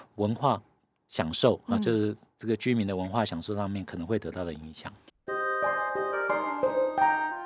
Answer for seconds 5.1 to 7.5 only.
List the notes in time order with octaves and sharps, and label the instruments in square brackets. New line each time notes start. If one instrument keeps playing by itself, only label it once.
[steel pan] G4 [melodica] C5 D#5
[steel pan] D5 G#5 C6
[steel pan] G4 [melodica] C5 D#5
[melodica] A#4 D5
[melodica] D#4 [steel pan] D5 G#5 C6
[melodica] D4
[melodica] D#4 [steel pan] C5
[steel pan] G5 A#5
[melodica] F4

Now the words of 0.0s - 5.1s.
文化享受啊，就是。这个居民的文化享受上面可能会得到的影响，